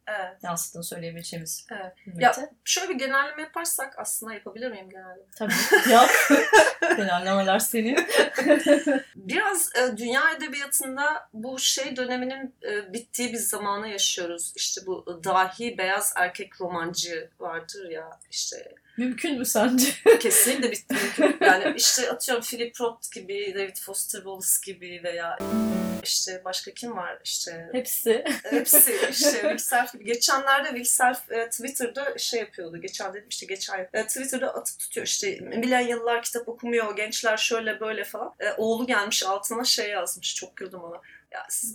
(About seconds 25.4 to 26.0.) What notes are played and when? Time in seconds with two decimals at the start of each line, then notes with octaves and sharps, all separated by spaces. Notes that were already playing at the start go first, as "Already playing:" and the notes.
Already playing: G2 E4 G4 A4
25.51 A3
25.71 F#3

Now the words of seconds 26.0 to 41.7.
işte başka kim var işte Hepsi. hepsi işte Will Self gibi. Geçenlerde Will Self e, Twitter'da şey yapıyordu. Geçen dedim işte geçen e, Twitter'da atıp tutuyor işte milenyallar kitap okumuyor, gençler şöyle böyle falan. E, oğlu gelmiş altına şey yazmış. Çok güldüm ona. Ya siz